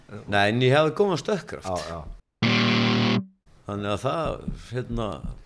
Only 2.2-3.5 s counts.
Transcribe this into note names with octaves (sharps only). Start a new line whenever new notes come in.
A#2 G3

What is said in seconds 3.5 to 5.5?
þannig að það hérna,